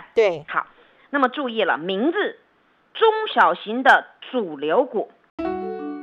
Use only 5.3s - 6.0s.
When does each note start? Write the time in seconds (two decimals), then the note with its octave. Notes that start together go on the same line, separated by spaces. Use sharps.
5.39 E4
5.45 G3 F#4
5.62 A4
5.79 D4